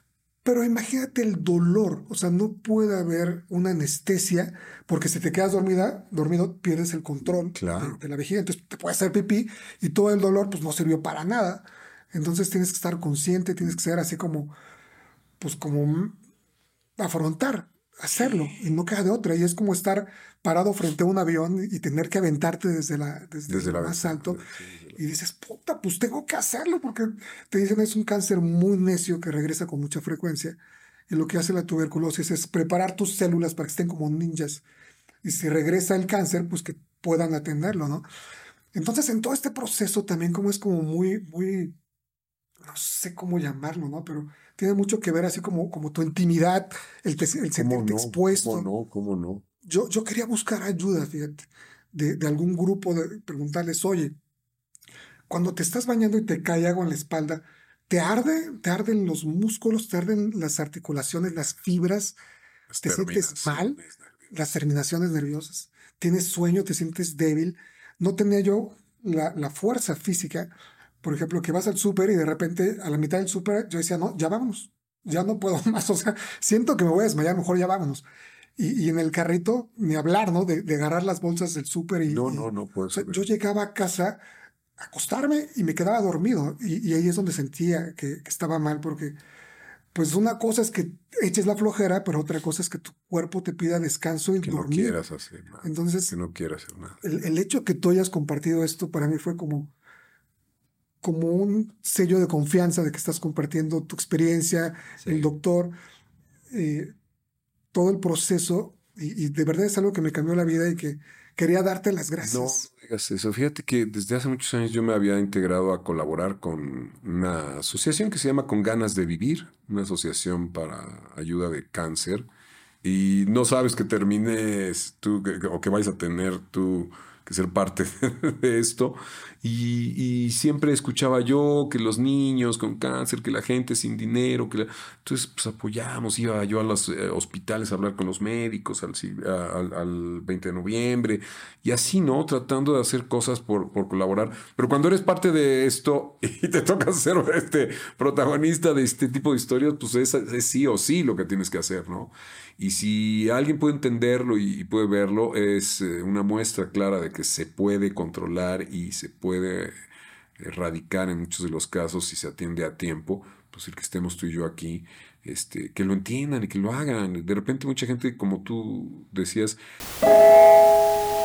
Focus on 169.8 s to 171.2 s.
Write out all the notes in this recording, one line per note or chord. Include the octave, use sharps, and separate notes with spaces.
G#4 E5